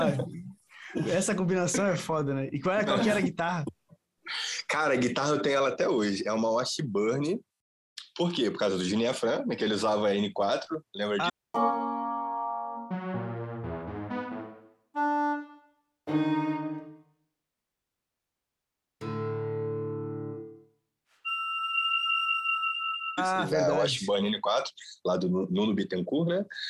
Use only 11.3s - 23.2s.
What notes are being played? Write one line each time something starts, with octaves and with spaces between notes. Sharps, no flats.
A#3 C#4 C#6
F#3
A#2
E2
G#2
B3
A2
D4
D3 D#3 D#4
A2 D3
E6 F7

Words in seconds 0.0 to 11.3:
Essa combinação é foda, né? E qual, era, qual que era a guitarra? Cara, a guitarra eu tenho ela até hoje. É uma Washburn por quê? Por causa do Fran, né, que ele usava a N4, lembra disso?